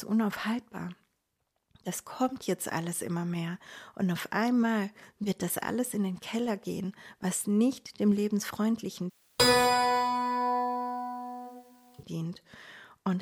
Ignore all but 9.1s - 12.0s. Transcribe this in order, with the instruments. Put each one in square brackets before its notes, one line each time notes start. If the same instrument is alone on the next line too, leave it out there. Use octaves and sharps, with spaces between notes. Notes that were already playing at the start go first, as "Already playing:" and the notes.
[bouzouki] B3 [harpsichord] B4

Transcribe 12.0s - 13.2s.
dient. Und